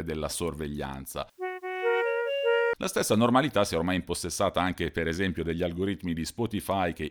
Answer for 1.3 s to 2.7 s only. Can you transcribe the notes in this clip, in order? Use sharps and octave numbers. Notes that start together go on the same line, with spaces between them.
F#4
F#4
A#4
C#5
C#5
A#4